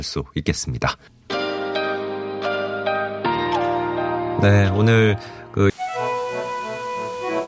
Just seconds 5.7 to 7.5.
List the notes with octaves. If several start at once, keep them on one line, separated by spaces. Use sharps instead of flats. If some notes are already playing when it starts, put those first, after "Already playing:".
F#5
E5
B2 A3 B4
B2 F#3 A3
B2 A3
A2 F#3 A3
F#4
B2 F#3 A3 E4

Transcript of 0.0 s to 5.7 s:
수 있겠습니다. 네, 오늘 그